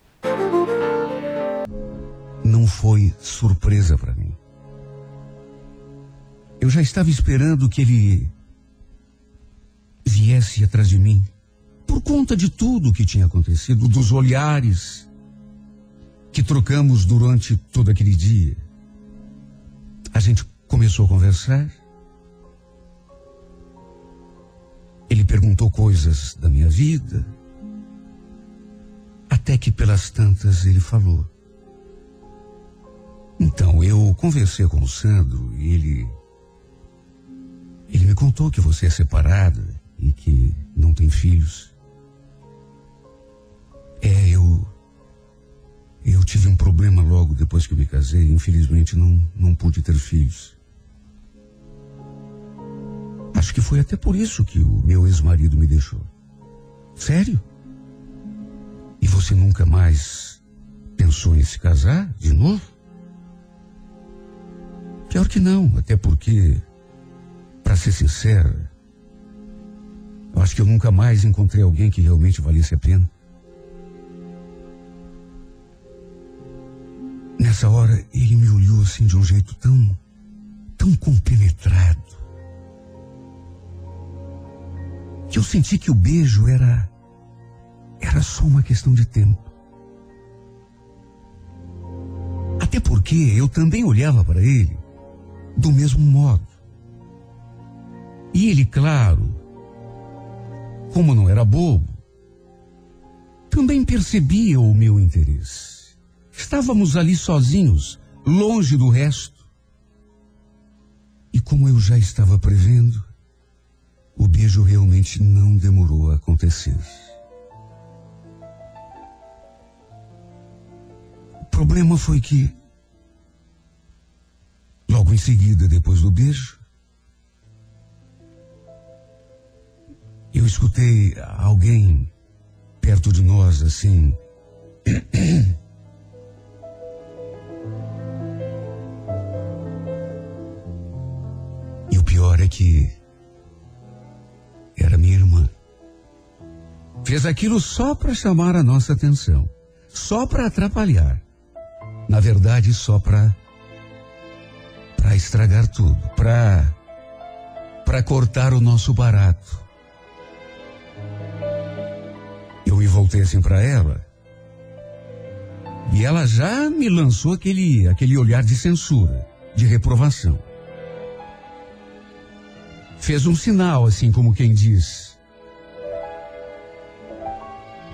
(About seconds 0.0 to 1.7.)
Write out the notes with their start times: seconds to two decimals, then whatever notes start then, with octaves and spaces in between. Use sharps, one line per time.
0.24 A#2 F3 A3 D4 A4 C5
0.37 G4
0.51 F4
0.66 A#4
0.80 F2 D3 A3 D4 A4
1.08 C5
1.22 D5
1.36 A3 C4 G4